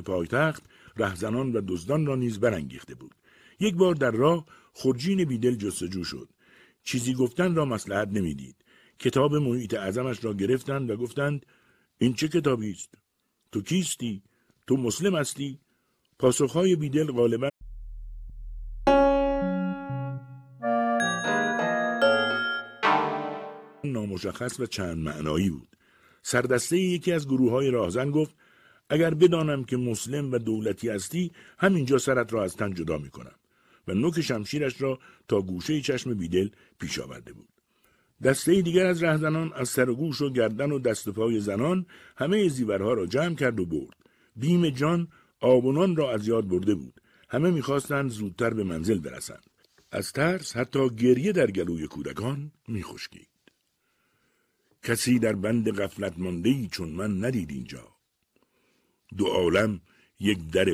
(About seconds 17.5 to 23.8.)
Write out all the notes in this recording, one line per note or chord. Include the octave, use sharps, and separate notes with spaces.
D#1
D#1
C#4
F#3
C3
A#3 D5
A2 F3 G4 G#6
D#3 G#3 A#3 G4 B4
E3 F3 D#5
A2 B3 G#4 A4 C#5 F6
F#4
D3 D#3 G3 A3